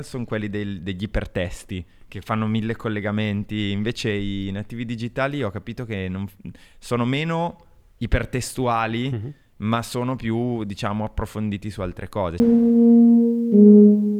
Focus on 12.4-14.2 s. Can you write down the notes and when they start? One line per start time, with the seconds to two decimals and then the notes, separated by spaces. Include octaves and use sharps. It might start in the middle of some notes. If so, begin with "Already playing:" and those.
Already playing: A#3
13.52 G#3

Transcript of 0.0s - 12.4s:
sono quelli del- degli ipertesti che fanno mille collegamenti, invece i nativi digitali ho capito che non- sono meno ipertestuali, Mhm. Ma sono più, diciamo, approfonditi su altre cose.